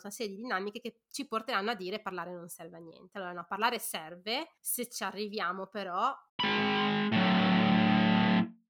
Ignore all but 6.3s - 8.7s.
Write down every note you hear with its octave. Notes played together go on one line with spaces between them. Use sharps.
G#3 B5
A2 F#3